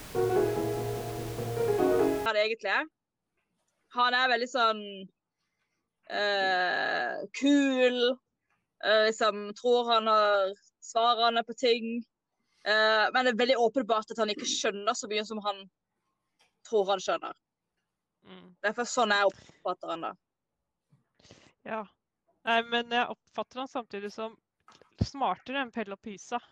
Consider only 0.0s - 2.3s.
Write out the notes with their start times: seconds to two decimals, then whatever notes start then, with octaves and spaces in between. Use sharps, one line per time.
0.15 A#2 F#4 A#4
0.29 F#4
0.36 A#2 E4 G#4
0.56 A#2 E4 G#4
0.77 A#2
0.97 A#2
1.17 A#2
1.38 A#2
1.57 A#2 A#4
1.68 G#4
1.78 F#2 D#4 F#4
1.91 A#4
1.99 C#3 E4 G#4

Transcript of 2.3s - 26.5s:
han egentlig er. Han er veldig sånn uh, kul. Uh, liksom tror han har svarene på ting. Uh, men det er veldig åpenbart at han ikke skjønner så mye som han tror han skjønner. Mm. Det er for sånn jeg oppfatter han da. Ja. Nei, men jeg oppfatter han samtidig som smartere enn Pelle og Pysa.